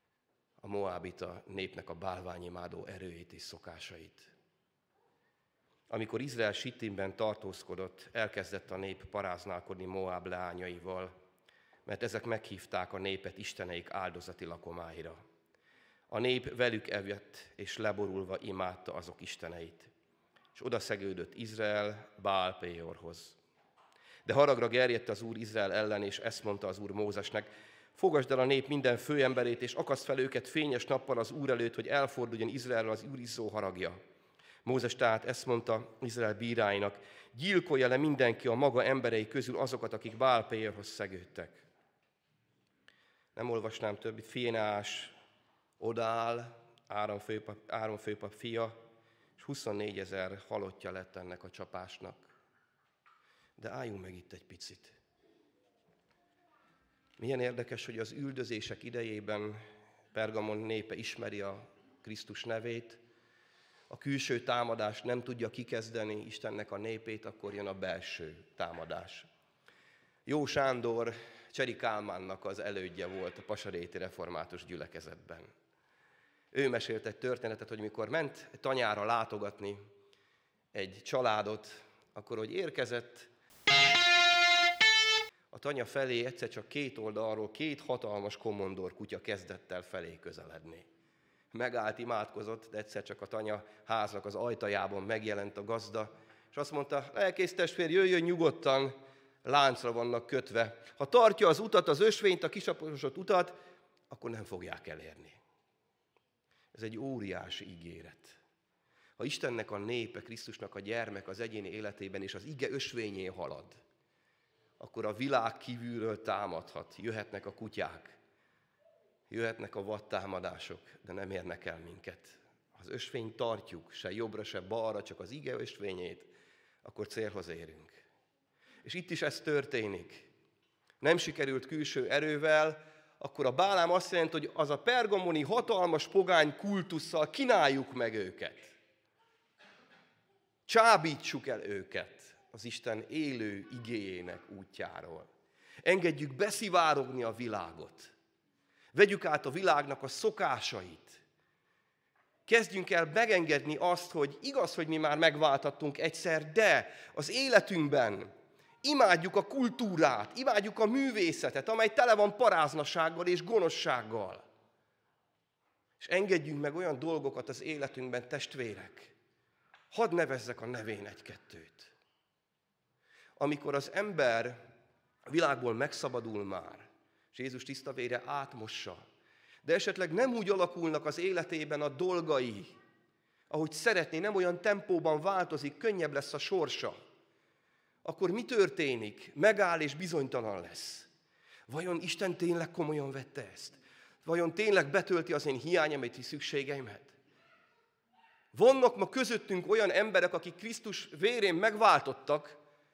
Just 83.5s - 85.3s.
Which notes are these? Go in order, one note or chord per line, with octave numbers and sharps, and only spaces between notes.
G#4 F5
F4
A4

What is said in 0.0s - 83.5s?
a Moábita népnek a bálványimádó erőjét és szokásait. Amikor Izrael Sittimben tartózkodott, elkezdett a nép paráználkodni Moáb leányaival, mert ezek meghívták a népet isteneik áldozati lakomáira. A nép velük evett, és leborulva imádta azok isteneit. És oda szegődött Izrael Bál Péorhoz. De haragra gerjedt az Úr Izrael ellen, és ezt mondta az Úr Mózesnek, fogasd el a nép minden főemberét, és akaszt fel őket fényes nappal az Úr előtt, hogy elforduljon Izrael az Úr izzó haragja. Mózes tehát ezt mondta Izrael bíráinak, gyilkolja le mindenki a maga emberei közül azokat, akik Bál Péorhoz szegődtek. Nem olvasnám többit, Fienás odáll, Áron főpap, Áron főpap fia, és 24 ezer halottja lett ennek a csapásnak. De álljunk meg itt egy picit. Milyen érdekes, hogy az üldözések idejében Pergamon népe ismeri a Krisztus nevét, a külső támadás nem tudja kikezdeni Istennek a népét, akkor jön a belső támadás. Jó Sándor Cseri Kálmánnak az elődje volt a Pasaréti Református gyülekezetben. Ő mesélt egy történetet, hogy mikor ment tanyára látogatni egy családot, akkor, hogy érkezett